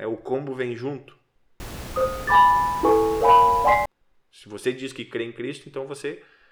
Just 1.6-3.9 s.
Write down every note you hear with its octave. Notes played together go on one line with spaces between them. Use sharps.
C5 D#6
G#5 B5 D6 A6
E4 G4 A4 B4 G#5 C#6
A#4 C#5 F5 G#5 B5
D5 F#5 G#5 C6 B6 C7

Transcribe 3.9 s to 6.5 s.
Se você diz que crê em Cristo, então você